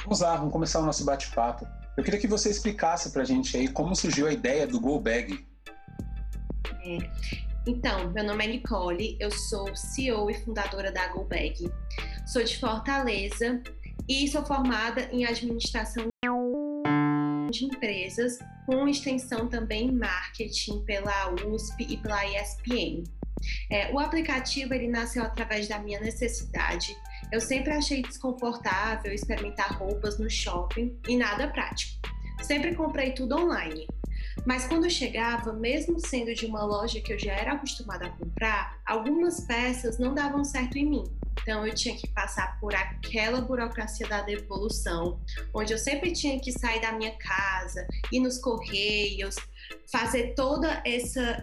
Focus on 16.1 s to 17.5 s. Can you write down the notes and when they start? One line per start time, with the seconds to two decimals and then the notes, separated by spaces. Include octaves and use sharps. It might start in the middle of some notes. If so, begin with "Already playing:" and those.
16.23 B3
16.54 D4
16.85 D3